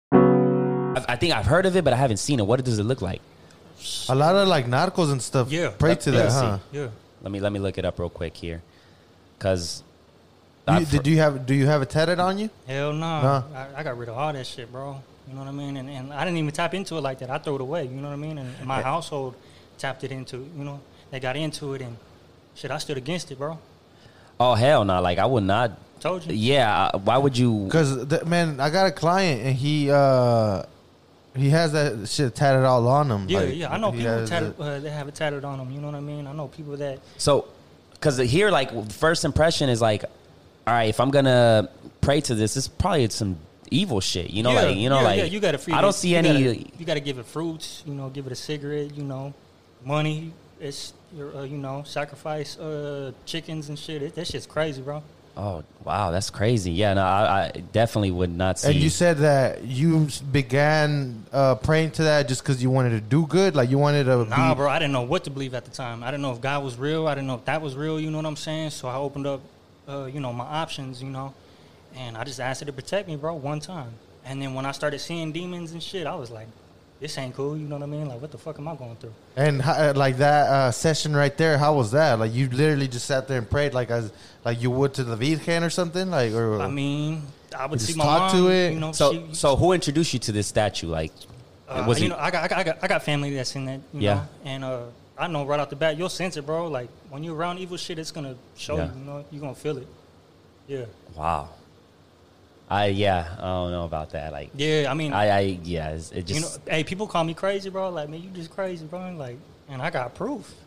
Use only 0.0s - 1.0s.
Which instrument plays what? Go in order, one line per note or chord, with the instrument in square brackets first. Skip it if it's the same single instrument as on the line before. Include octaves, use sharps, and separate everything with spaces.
[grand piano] C#3 F#3 B3 F#4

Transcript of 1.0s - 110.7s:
I've, I think I've heard of it, but I haven't seen it. What does it look like? a lot of like narcos and stuff. Yeah. pray to that, huh? Yeah. Let me let me look it up real quick here, because You, did you have? Do you have it tatted on you? Hell no. Huh. I, I got rid of all that shit, bro. You know what I mean? And, and I didn't even tap into it like that. I threw it away. You know what I mean? And, and my household tapped it into, you know, they got into it and shit, I stood against it, bro. Oh hell no! Like I would not. Told you. Yeah. uh, Why would you? Because man, I got a client and he uh he has that shit tatted all on him. Yeah, Like, yeah. I know people has tatted, uh, they have it tatted on them. You know what I mean? I know people that, So, because here, like, first impression is like, all right, if I'm gonna pray to this, it's probably some evil shit. You know, yeah, like, you know, yeah, like, yeah, you got to feed I don't see you any. Gotta, you got to give it fruits. You know, give it a cigarette. You know, money. It's your, uh, you know, sacrifice uh, chickens and shit. It, that shit's crazy, bro. Oh wow, that's crazy. Yeah, no, I, I definitely would not see. And you said that you began uh, praying to that just because you wanted to do good, like you wanted to. Nah, be, bro, I didn't know what to believe at the time. I didn't know if God was real. I didn't know if that was real. You know what I'm saying? So I opened up, uh, you know, my options. You know, and I just asked it to protect me, bro, one time. And then when I started seeing demons and shit, I was like, this ain't cool. You know what I mean? Like, what the fuck am I going through? And how, uh, like that uh, session right there, how was that? Like you literally just sat there and prayed, like as like you would to the Virgen or something, like or I mean, I would You see just my talk mom. to it? You know, so, she, so who introduced you to this statue? Like, uh, was you it? know, I got, I got, I got, I got family that's in that. You Yeah. Know? And uh, I know right off the bat, you'll sense it, bro. Like when you're around evil shit, it's gonna show Yeah. you. You know, you're gonna feel it. Yeah. wow. I yeah, I don't know about that. Like, Yeah. I mean, I, I yeah, it's- it just you know, hey, people call me crazy, bro. Like, man, you just crazy, bro. Like, and I got proof.